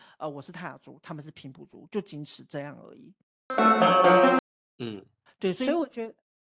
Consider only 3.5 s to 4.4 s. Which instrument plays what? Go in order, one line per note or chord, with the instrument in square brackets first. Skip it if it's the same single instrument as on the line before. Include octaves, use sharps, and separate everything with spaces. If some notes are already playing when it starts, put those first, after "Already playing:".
Already playing: [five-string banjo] C4
[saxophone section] A3 [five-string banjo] F#4
[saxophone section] F3 [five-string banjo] F#3
[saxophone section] F3 [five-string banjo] F#3
[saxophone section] C4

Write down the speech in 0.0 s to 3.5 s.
呃我是泰雅族，他们是平埔族，就仅此这样而已。